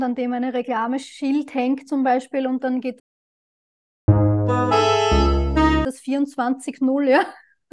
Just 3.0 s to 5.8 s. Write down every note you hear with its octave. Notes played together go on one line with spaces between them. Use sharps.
G#2
B3
G#4 A4 E5
C#2
D#4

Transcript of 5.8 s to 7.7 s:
das 24-0, ja,